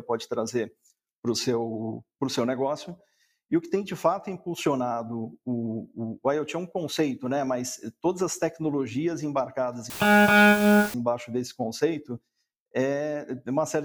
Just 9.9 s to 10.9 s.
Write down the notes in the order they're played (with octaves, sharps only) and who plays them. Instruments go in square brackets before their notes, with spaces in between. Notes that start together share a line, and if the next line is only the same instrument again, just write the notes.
[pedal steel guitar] G#3
G#3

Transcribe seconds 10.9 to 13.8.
embaixo desse conceito é uma série